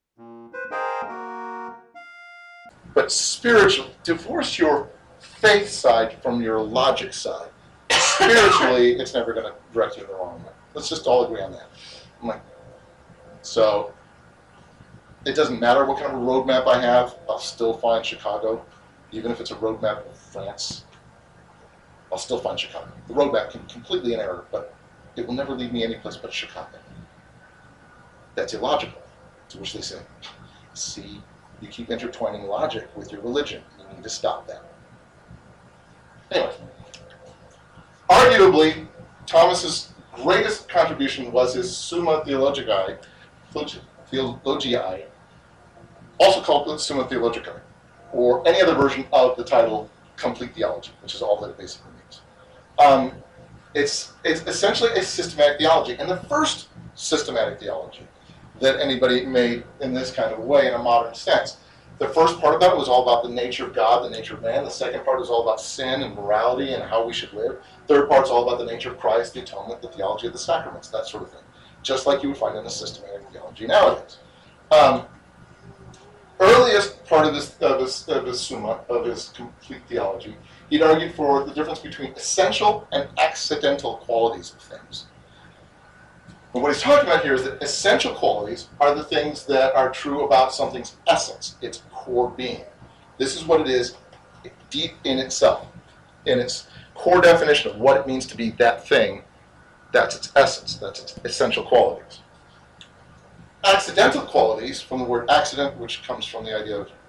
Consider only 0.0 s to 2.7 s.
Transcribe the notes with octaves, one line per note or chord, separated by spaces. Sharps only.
A#2
B4 C5
G#4 A#4 C5 D#5 F5 G5
A#3 F#4 A#4
F5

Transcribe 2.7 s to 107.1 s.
but spiritual, divorce your faith side from your logic side. Spiritually, it's never going to direct you in the wrong way. Let's just all agree on that. I'm like, so it doesn't matter what kind of roadmap I have, I'll still find Chicago, even if it's a roadmap of France. I'll still find Chicago. The roadmap can be completely in error, but it will never lead me anyplace but Chicago. That's illogical. To which they say, see, you keep intertwining logic with your religion. You need to stop that. Anyway, arguably, Thomas's greatest contribution was his Summa Theologiae, Theologiae, also called Summa Theologica, or any other version of the title Complete Theology, which is all that it basically means. Um, it's, it's essentially a systematic theology, and the first systematic theology that anybody made in this kind of way in a modern sense. The first part of that was all about the nature of God, the nature of man. The second part is all about sin and morality and how we should live. Third part's all about the nature of Christ, the atonement, the theology of the sacraments, that sort of thing. Just like you would find in a systematic theology nowadays. Um, earliest part of this of of his Summa, of his complete theology, he'd argued for the difference between essential and accidental qualities of things. But what he's talking about here is that essential qualities are the things that are true about something's essence, its core being. This is what it is deep in itself, in its core definition of what it means to be that thing. That's its essence, that's its essential qualities. Accidental qualities, from the word accident, which comes from the idea of